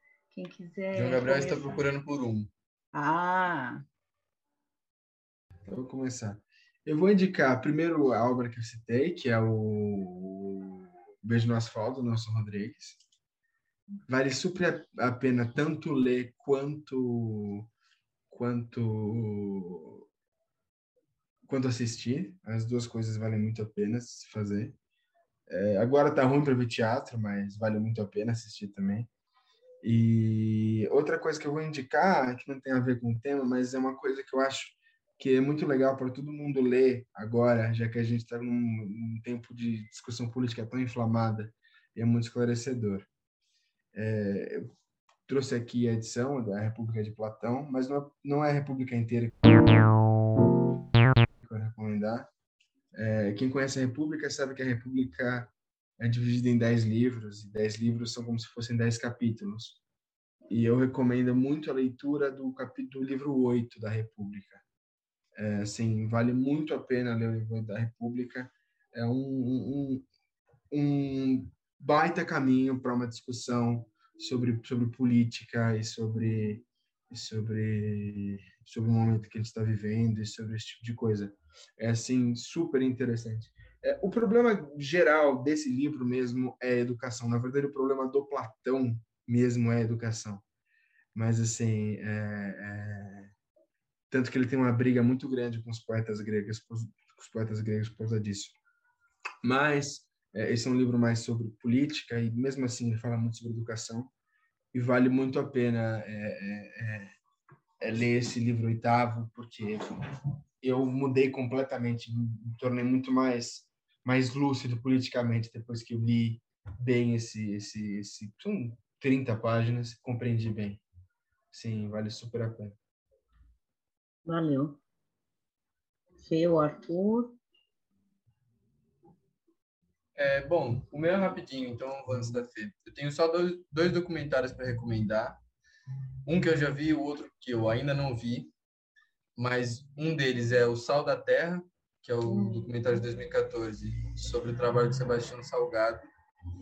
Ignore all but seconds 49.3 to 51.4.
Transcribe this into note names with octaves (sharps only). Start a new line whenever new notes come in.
A2 E3 A#3 D4
A2
C3 F3 A#3
A#2
C3
A#2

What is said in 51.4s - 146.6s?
que eu recomendar. É, quem conhece a República sabe que a República é dividida em dez livros, e dez livros são como se fossem dez capítulos. E eu recomendo muito a leitura do capítulo do livro 8 da República. É, assim, vale muito a pena ler o livro da República. É um, um, um baita caminho para uma discussão sobre, sobre política e sobre, sobre, sobre o momento que gente está vivendo e sobre esse tipo de coisa. É, assim, super interessante. É, o problema geral desse livro mesmo é educação. Na verdade, o problema do Platão mesmo é educação. Mas, assim, é, é... tanto que ele tem uma briga muito grande com os poetas gregos, com os poetas gregos por causa disso. Mas é, esse é um livro mais sobre política e mesmo assim ele fala muito sobre educação e vale muito a pena é, é, é ler esse livro oitavo porque eu mudei completamente, me tornei muito mais mais lúcido politicamente depois que eu li bem esse esse, esse são 30 páginas, compreendi bem. Sim, vale super a pena. Valeu. Fê, o Arthur. É, bom, o meu é rapidinho, então antes da Fê. Eu tenho só dois, dois documentários para recomendar. Um que eu já vi, o outro que eu ainda não vi. Mas um deles é O Sal da Terra, que é o documentário de 2014 sobre o trabalho de Sebastião Salgado,